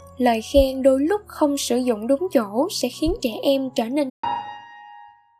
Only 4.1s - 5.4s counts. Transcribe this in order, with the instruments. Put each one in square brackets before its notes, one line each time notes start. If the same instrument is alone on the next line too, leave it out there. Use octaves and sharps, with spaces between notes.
[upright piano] G#5 A#5